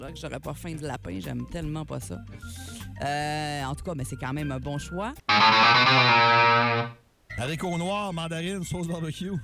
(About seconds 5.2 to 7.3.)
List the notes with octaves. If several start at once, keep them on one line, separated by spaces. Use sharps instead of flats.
G#2
A2
A2
A#2
B2
C3
B2
A#2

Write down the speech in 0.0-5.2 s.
Là, que j'aurais pas faim de lapin. J'aime tellement pas ça. Euh, en tout cas, mais c'est quand même un bon choix.